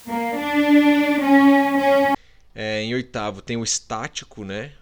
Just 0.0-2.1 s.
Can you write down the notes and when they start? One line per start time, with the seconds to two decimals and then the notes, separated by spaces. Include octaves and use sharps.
0.08 A#3
0.37 D4
1.22 C#4
1.78 C#4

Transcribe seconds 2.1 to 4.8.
É, em oitavo tem o estático, né?